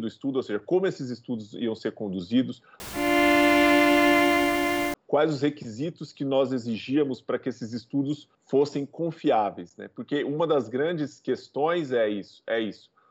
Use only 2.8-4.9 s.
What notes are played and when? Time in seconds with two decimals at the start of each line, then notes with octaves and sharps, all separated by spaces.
2.97 D4 F4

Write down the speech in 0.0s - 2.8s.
do estudo, ou seja, como esses estudos iam ser conduzidos,